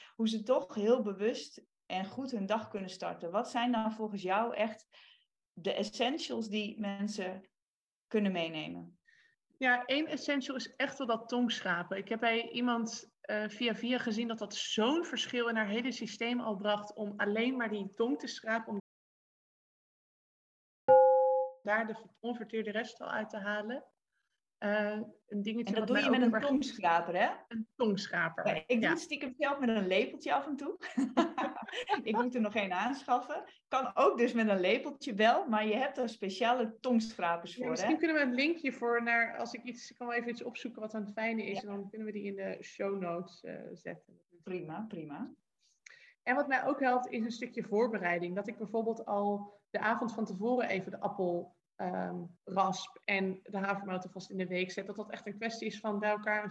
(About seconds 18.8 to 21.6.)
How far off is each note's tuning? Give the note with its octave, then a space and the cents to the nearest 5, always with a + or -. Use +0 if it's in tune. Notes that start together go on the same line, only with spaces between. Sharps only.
C5 -10 G#5 +0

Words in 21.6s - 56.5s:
daar de onverteerde rest al uit te halen. Uh, een dingetje en dat doe je met een tongschraper, hè? Een tongschraper. Ja, ik doe het stiekem zelf met een lepeltje af en toe. ik moet er nog één aanschaffen. Kan ook dus met een lepeltje wel, maar je hebt er speciale tongschrapers voor. Ja, misschien kunnen we een linkje voor naar, als ik iets, ik kan wel even iets opzoeken wat aan het fijne is, en dan kunnen we die in de show notes uh, zetten. Prima, prima. En wat mij ook helpt is een stukje voorbereiding. Dat ik bijvoorbeeld al de avond van tevoren even de appel um, rasp en de havermout vast in de week zet. Dat dat echt een kwestie is van bij elkaar een